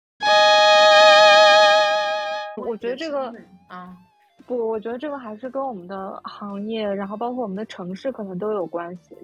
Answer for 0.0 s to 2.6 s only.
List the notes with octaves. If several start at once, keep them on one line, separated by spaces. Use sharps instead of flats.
D#5 G#5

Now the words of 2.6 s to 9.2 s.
我觉得这个啊，不，我觉得这个还是跟我们的行业，然后包括我们的城市可能都有关系。